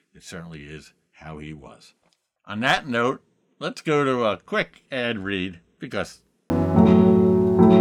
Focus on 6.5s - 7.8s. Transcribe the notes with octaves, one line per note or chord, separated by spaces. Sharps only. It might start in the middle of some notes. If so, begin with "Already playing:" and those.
Already playing: F#2 E3 B3
A2 F#3 A3
A2 F#3 A3 E4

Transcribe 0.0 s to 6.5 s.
It certainly is how he was. On that note, let's go to a quick ad read because